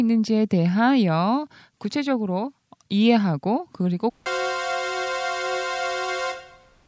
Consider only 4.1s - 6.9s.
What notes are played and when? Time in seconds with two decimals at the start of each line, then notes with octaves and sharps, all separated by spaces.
4.26 F#4 C5 F5